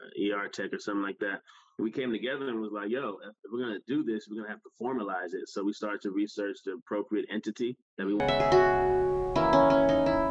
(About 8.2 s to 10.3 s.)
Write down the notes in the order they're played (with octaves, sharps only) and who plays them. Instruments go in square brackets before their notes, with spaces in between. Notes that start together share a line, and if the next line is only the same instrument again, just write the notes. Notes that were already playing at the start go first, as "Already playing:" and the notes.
Already playing: [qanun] C#3 G#3 B3 F#5 G#5
E5
G#4
F#4
E3 A#3 C#4 E4
C#4
C#4
D#4
E4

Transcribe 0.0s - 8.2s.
ER tech or something like that. we came together and was like, "Yo, if we're gonna do this, we're gonna have to formalize it." So we started to research the appropriate entity that we mm-hmm.